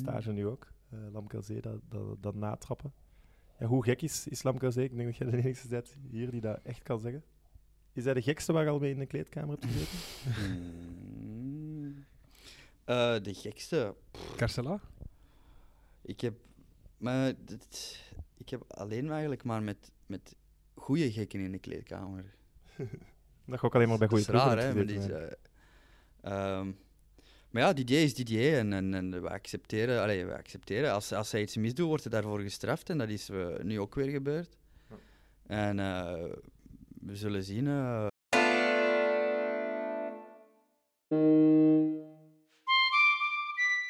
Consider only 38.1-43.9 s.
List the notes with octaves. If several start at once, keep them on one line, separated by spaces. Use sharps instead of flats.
A3 B3 D4 F4
D#3
C6
D6
D6
B6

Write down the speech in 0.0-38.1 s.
stage nu ook. Uh, Lamkelzee, dat, dat, dat natrappen. Ja, hoe gek is, is Lamkelzee? Ik denk dat jij de enige bent hier die dat echt kan zeggen. Is hij de gekste waar je al mee in de kleedkamer hebt gezeten? Hmm. Eh, de gekste. Carcela? Ik heb, maar dit- ik heb alleen eigenlijk maar met, met goede gekken in de kleedkamer. Dat ga ik alleen maar bij goede ploegen Maar, eh, ehm, maar ja, Didier is Didier en, en, en we accepteren. We accepteren. Als, als hij iets misdoet, wordt hij daarvoor gestraft en dat is eh, nu ook weer gebeurd. Ja. En eh, we zullen zien